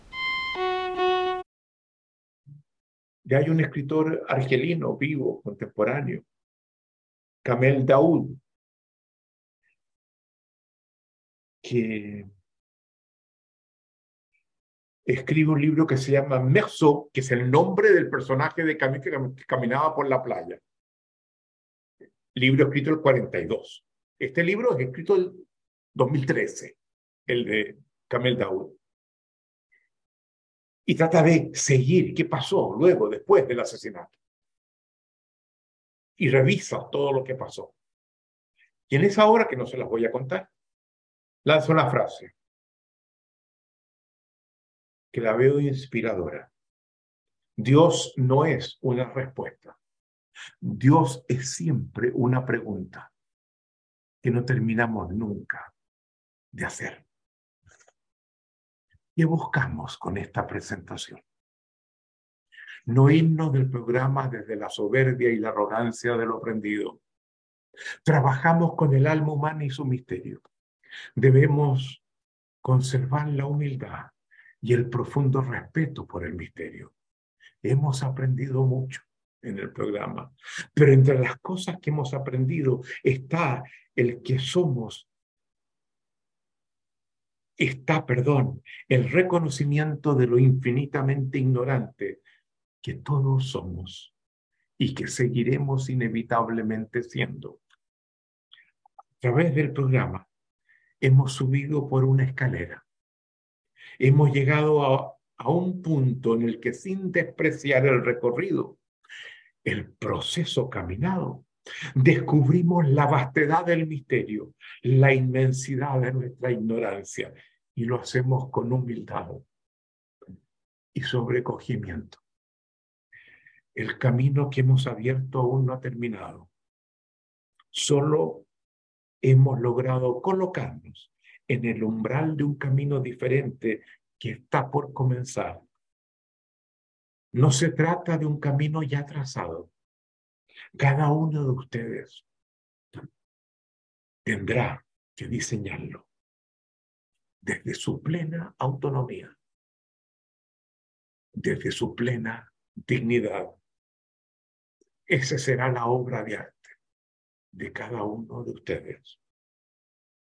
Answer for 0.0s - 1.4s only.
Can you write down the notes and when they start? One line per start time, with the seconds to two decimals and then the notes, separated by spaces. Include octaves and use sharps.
0.15 C6
0.57 F#4
0.97 F#4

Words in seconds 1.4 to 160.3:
Ya hay un escritor argelino vivo, contemporáneo, Kamel Daoud, que escribe un libro que se llama Merceau, que es el nombre del personaje de Camille que caminaba por la playa. Libro escrito el 42. Este libro es escrito el 2013, el de Kamel Daoud y trata de seguir qué pasó luego, después del asesinato. Y revisa todo lo que pasó. Y en esa hora, que no se las voy a contar, lanza una frase que la veo inspiradora. Dios no es una respuesta. Dios es siempre una pregunta que no terminamos nunca de hacer. ¿Qué buscamos con esta presentación? No irnos del programa desde la soberbia y la arrogancia de lo aprendido, Trabajamos con el alma humana y su misterio. Debemos conservar la humildad y el profundo respeto por el misterio. Hemos aprendido mucho en el programa, pero entre las cosas que hemos aprendido está el que somos está, perdón, el reconocimiento de lo infinitamente ignorante que todos somos y que seguiremos inevitablemente siendo. A través del programa hemos subido por una escalera. Hemos llegado a, un punto en el que sin despreciar el recorrido, el proceso caminado, descubrimos la vastedad del misterio, la inmensidad de nuestra ignorancia y lo hacemos con humildad y sobrecogimiento. El camino que hemos abierto aún no ha terminado. Solo hemos logrado colocarnos en el umbral de un camino diferente que está por comenzar. No se trata de un camino ya trazado. Cada uno de ustedes tendrá que diseñarlo desde su plena autonomía, desde su plena dignidad. Esa será la obra de arte de cada uno de ustedes.